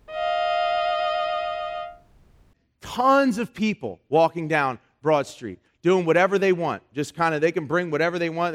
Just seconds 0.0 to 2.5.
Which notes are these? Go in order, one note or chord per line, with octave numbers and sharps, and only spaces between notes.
D#5 F5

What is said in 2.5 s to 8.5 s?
tons of people walking down Broad Street doing whatever they want. Just kind of, they can bring whatever they want.